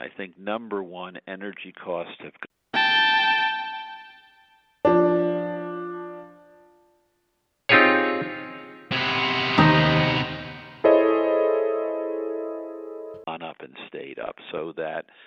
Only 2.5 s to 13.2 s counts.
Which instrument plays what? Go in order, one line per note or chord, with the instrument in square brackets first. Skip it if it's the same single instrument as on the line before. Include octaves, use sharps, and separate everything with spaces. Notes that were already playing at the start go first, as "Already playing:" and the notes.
[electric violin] G5 A5
[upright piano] F3 D4
[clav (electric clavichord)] C4 D#4 F4 G4 G#4 C#5
[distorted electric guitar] C3 B3 [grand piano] G#6
[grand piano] D#2 [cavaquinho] D#4 C5 D#6
[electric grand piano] E4 G#4 A4 C5 C#5 D#5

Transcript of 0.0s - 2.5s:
I think number one, energy costs have